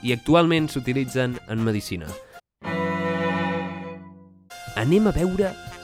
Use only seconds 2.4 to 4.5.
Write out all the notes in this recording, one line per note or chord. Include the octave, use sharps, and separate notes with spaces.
F#2 E3 B4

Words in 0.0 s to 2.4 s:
i actualment s'utilitzen en medicina.